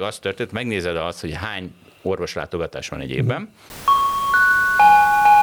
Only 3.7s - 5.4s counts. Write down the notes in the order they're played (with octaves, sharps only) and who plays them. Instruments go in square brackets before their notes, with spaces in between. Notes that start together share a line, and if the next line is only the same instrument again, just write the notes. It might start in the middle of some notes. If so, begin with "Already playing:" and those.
[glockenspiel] C#6
F#6
G#5
G#5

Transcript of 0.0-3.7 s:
az történt, megnézed azt, hogy hány orvoslátogatás van egy évben,